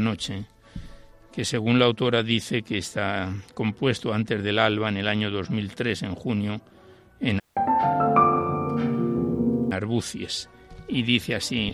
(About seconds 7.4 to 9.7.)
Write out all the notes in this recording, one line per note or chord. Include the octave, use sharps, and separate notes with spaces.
G5
C4 A5
D3 F5
A3 E6
F2 D6
C4
D3
A#3
C3
F3
E2
A#3
C3